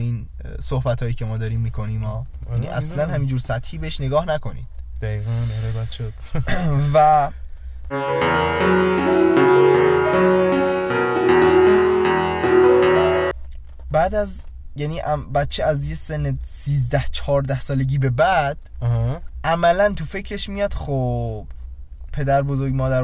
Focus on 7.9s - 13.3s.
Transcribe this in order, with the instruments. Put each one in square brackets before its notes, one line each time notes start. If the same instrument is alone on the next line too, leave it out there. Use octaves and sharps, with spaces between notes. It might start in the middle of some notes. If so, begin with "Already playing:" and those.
Already playing: [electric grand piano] C#3 [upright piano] C#5
[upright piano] B4
[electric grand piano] E2
[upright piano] A#4
[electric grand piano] F#3 [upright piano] G#4
[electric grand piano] C#4 [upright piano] F#4
[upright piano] E4
E4
[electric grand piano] C#3 [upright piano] F#4
[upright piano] A#4
G#4
[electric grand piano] E2
[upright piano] D#5
[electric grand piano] F#3 [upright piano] C#5
[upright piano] C#5
[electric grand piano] C#4
[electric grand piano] B2 [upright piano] A#4
[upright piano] F#4
[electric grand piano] E2
[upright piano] F#4
[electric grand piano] G#3
E2
[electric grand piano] B2 [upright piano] F#4
[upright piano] B4
C#5
[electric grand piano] E2
[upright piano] E5
C#5